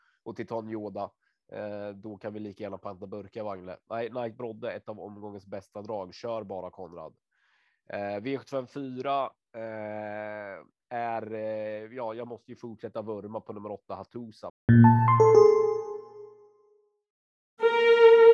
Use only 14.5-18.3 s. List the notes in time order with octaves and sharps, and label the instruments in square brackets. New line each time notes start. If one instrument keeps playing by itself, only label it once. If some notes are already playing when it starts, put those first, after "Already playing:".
[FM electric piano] A#2
A5
C6
A4
G#4
[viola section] A#4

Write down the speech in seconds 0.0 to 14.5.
och Titan Yoda. Eh, då kan vi lika gärna panta burkar Wangle. Nej, Night Brodde, ett av omgångens bästa drag. Kör bara Konrad. Eh, V754 eh, är, eh, ja, jag måste ju fortsätta vurma på nummer åtta Hatusa,